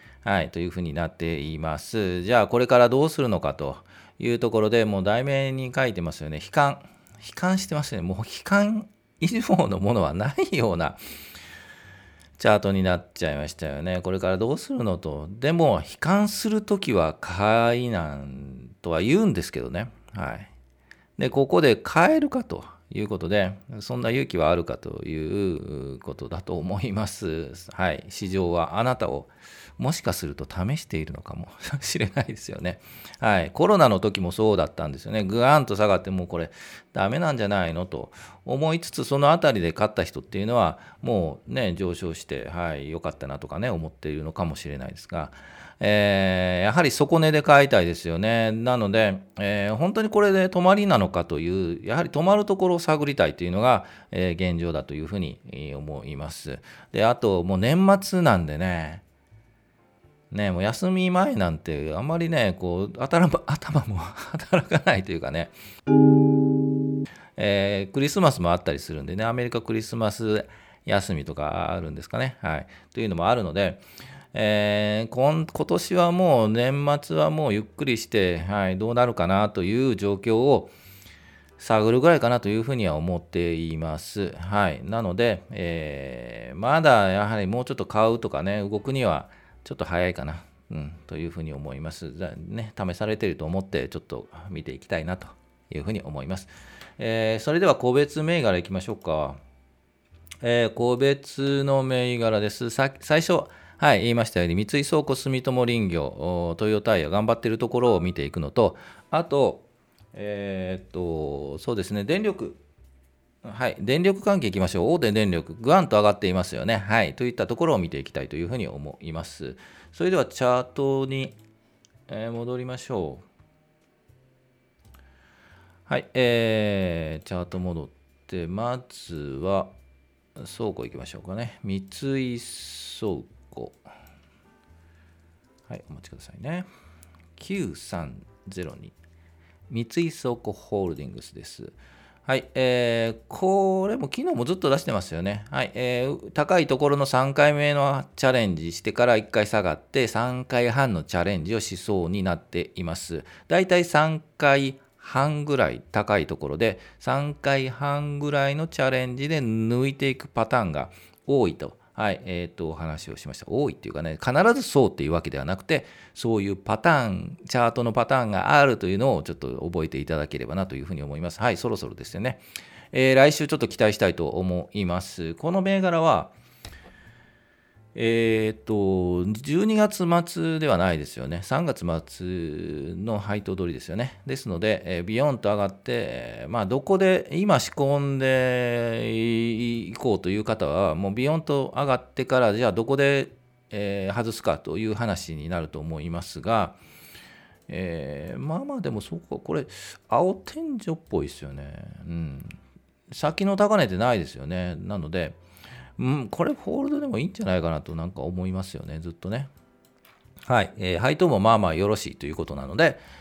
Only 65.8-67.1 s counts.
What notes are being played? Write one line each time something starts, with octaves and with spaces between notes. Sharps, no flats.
D3 C4 D#4 G4 G#4 G#5